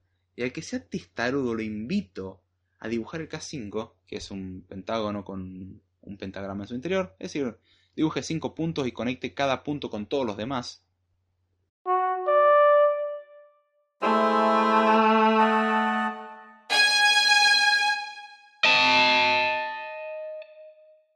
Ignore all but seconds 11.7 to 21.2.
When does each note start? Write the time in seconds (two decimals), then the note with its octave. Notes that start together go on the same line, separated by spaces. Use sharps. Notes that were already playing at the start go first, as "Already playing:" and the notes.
11.87 F#4
12.28 D5
14.02 G#3 A3 E4 C5
15.39 D#5 F#5 A5
16.72 G#5
18.64 D#5 A5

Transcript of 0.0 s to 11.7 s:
Y al que sea testarudo lo invito a dibujar el K5, que es un pentágono con un pentagrama en su interior. Es decir, dibuje 5 puntos y conecte cada punto con todos los demás.